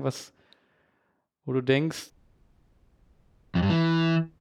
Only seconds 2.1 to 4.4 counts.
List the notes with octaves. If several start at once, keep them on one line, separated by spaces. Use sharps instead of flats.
F2
G2
E3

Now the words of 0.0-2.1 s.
was, wo du denkst,